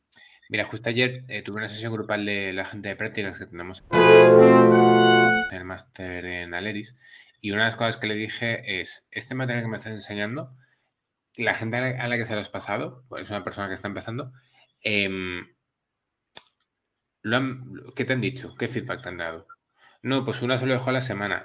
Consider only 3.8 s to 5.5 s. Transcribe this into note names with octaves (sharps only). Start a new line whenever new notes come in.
B2 F3 A3 E4 F4 G#4 B4
C4
F#5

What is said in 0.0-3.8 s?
Mira, justo ayer eh, tuve una sesión grupal de la gente de prácticas que tenemos